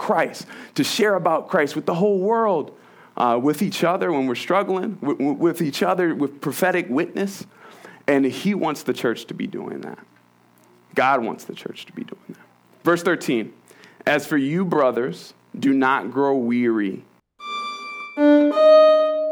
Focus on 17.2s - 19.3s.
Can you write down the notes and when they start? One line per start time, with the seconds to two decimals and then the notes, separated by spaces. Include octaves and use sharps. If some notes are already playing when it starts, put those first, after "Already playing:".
17.42 D6
18.18 D4
18.52 D#5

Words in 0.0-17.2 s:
Christ, to share about Christ with the whole world, uh, with each other when we're struggling, with, with each other with prophetic witness, and he wants the church to be doing that. God wants the church to be doing that. Verse 13 As for you, brothers, do not grow weary